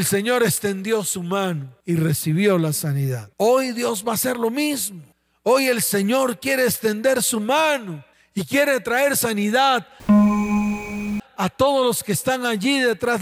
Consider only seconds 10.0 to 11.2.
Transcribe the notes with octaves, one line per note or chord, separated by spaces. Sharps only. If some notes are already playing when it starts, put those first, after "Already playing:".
G#3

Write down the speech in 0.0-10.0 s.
Señor extendió su mano y recibió la sanidad. Hoy Dios va a hacer lo mismo. Hoy el Señor quiere extender su mano y quiere traer sanidad